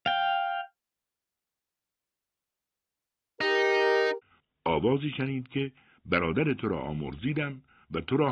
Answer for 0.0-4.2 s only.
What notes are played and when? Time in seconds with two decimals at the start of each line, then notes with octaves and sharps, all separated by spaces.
0.06 F5 G5
3.41 D#4 G4 A#4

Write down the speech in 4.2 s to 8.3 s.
آوازی شنید که برادر تو را آمرزیدم و تو را